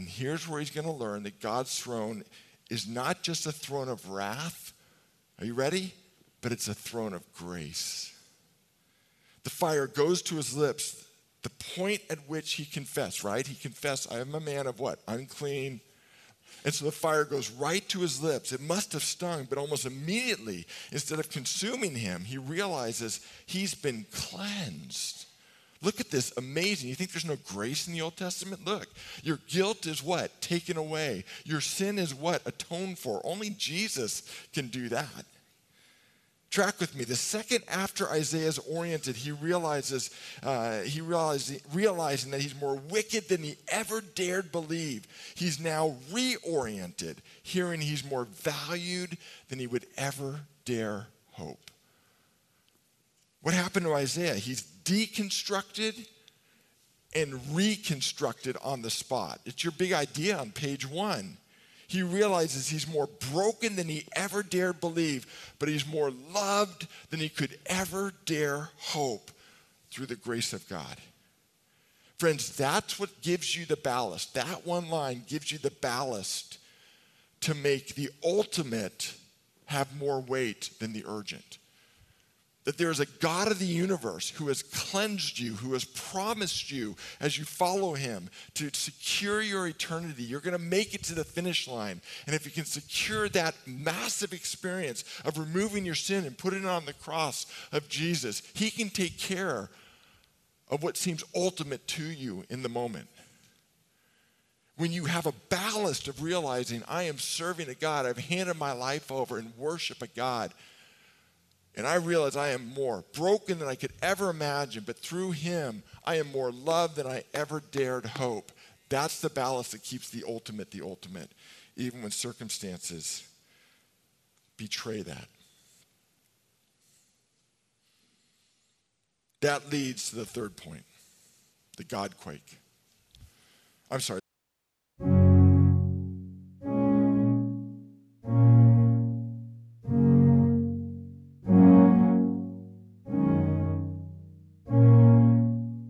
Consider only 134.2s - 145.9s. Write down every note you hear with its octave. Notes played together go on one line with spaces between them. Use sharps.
F#2 C#3 F#3 C#4
A#2 G#3 C#4
A#2 A#3 C#4
F#2 C#3 A#3
G#2 F#3 A#3 C#4
F#2 D#3 G#3 C#4
A#2 A#3 C#4